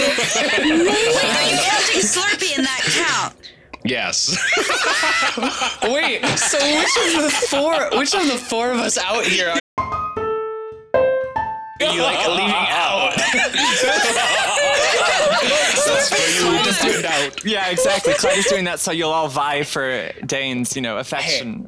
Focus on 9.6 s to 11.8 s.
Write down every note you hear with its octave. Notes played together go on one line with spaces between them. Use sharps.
C6
D#6
A4
C5
A5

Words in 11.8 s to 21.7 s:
you like leaving out? out. Yeah, exactly. Clyde is doing that so you'll all vie for Dane's, you know, affection.